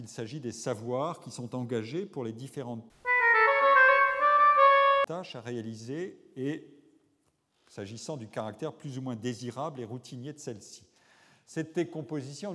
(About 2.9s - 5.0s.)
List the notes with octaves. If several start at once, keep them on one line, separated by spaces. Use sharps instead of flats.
B4
A#4
A4
C#5
C#5
C5
C#5
D5
D5
C#5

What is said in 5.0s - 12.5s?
tâches à réaliser et s'agissant du caractère plus ou moins désirable et routinier de celle-ci. Cette décomposition